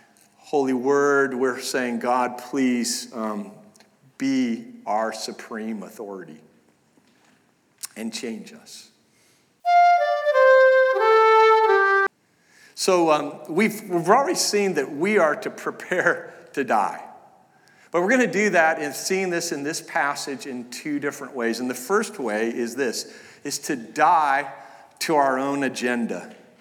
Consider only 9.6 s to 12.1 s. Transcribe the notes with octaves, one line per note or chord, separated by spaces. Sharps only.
F5
D5
D5
C5
G4
A4
A4
G4